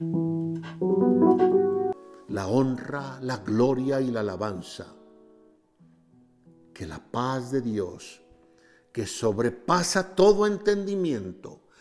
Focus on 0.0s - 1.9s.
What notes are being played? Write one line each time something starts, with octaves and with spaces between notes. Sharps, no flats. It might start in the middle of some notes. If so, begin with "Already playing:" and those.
Already playing: E3
E3
F#3
G3
B3
E4
F#4
F#4
G4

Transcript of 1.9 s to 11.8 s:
la honra, la gloria y la alabanza. Que la paz de Dios, que sobrepasa todo entendimiento,